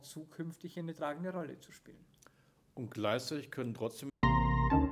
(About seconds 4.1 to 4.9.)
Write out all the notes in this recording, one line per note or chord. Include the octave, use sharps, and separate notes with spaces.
A1 C3 A#3 A#5 C6 A#6
D2 D#3 C#4 A5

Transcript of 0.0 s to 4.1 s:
zukünftig eine tragende Rolle zu spielen. Und gleichzeitig können trotzdem